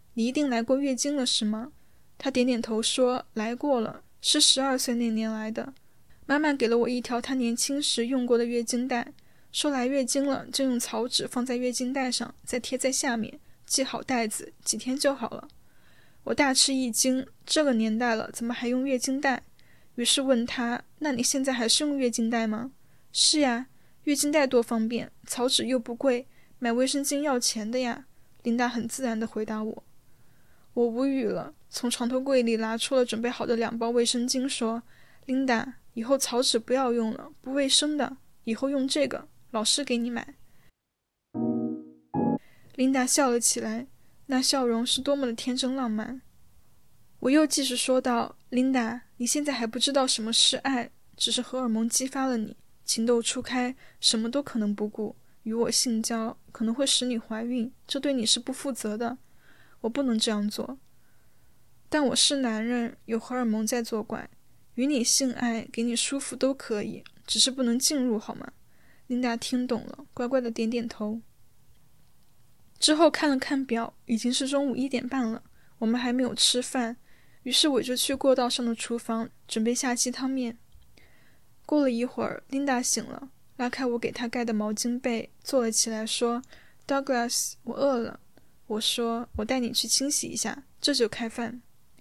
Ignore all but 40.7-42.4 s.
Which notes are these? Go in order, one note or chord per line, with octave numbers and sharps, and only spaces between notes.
B2 A#3 D#4
C#3 E3 G3 A#3 C#4 G#5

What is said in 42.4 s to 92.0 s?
琳达笑了起来，那笑容是多么的天真浪漫。我又继续说道：“琳达，你现在还不知道什么是爱，只是荷尔蒙激发了你，情窦初开，什么都可能不顾，与我性交可能会使你怀孕，这对你是不负责的。我不能这样做。但我是男人，有荷尔蒙在作怪，与你性爱，给你舒服都可以，只是不能进入，好吗？”琳达听懂了，乖乖的点点头。之后看了看表，已经是中午一点半了，我们还没有吃饭。于是我就去过道上的厨房准备下鸡汤面。过了一会儿，琳达醒了，拉开我给他盖的毛巾被，坐了起来，说：“Douglas，我饿了。” 我说：“我带你去清洗一下，这就开饭。”